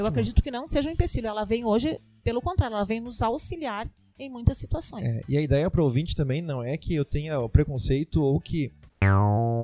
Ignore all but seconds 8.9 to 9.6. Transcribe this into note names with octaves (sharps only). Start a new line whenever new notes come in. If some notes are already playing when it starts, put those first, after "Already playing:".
G2
G#2
A#2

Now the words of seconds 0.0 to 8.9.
Eu acredito que não seja um empecilho. Ela vem hoje, pelo contrário, ela vem nos auxiliar em muitas situações. É, e a ideia para o ouvinte também não é que eu tenha o preconceito ou que